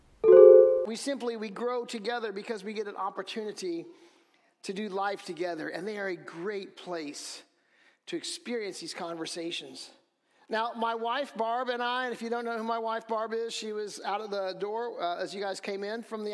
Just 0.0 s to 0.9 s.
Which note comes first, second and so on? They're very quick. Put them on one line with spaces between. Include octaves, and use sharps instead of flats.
A4 F#4 C5 G#4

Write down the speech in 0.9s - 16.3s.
We simply, we grow together because we get an opportunity to do life together. And they are a great place to experience these conversations. Now, my wife Barb and I, and if you don't know who my wife Barb is, she was out of the door uh, as you guys came in from the